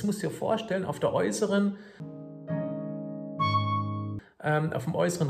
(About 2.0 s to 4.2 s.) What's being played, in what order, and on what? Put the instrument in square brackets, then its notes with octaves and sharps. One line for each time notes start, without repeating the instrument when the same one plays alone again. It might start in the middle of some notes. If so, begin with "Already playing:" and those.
Already playing: [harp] D#3 G#3 C#4 A#4
D#3 G#3 C#4 A#4 D#5
[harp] G#2 D#3 G#3 [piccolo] C#6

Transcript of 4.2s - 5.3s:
ähm, auf dem äußeren